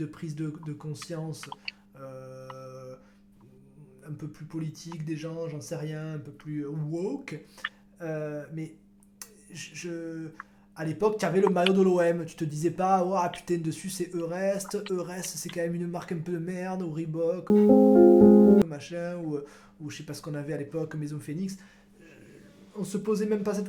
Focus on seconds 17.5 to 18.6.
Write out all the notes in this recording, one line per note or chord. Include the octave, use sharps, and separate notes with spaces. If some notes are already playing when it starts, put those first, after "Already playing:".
Already playing: G#3
C4
F4
G#3
G3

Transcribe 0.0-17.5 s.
de prise de, conscience euh, un peu plus politique des gens? J'en sais rien, un peu plus woke. Euh, mais je à l'époque, tu avais le maillot de l'OM. Tu te disais pas, oh putain, dessus c'est Eurest. Eurest, c'est quand même une marque un peu de merde, ou Reebok,